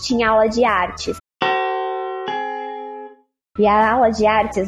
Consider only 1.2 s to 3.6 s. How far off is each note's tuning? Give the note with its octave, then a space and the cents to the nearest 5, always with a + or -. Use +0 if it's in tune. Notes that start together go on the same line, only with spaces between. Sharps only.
F#4 +35 A4 +40 C5 +5
C4 +0 G#4 +20